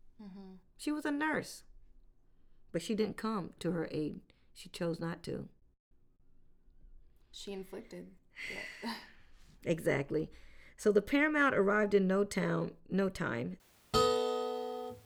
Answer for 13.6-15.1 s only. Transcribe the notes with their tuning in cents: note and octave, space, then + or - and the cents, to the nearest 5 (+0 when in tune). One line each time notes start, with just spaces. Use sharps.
B3 +5 A4 +0 D#5 +20